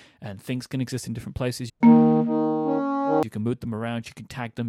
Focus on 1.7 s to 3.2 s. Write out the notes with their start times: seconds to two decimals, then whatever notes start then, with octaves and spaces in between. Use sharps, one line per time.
1.83 D#3 A#3
2.24 D#3
2.65 C#4
3.06 D#3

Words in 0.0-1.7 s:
And things can exist in different places.